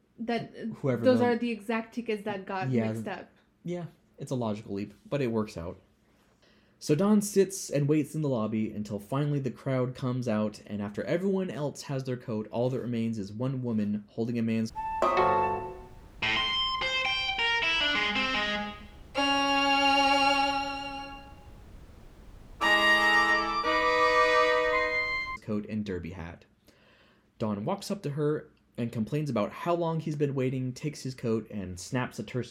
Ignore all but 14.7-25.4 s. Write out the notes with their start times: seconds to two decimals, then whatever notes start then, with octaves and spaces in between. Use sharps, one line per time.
14.76 A5
15.02 F#3 C4 E5 D#6
15.17 G1 F#4 C5 A5
16.23 A2
16.37 C6
16.82 C5
17.05 G5
17.39 A#4
17.63 E4
17.81 D4
17.95 G#3
18.16 C4
18.34 G#3
19.16 C#4 F6
22.61 G#3 E4 A4 A#5 D6
23.64 D#4 B4
24.72 C6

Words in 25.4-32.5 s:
coat and derby hat. Don walks up to her and complains about how long he's been waiting, takes his coat, and snaps a terse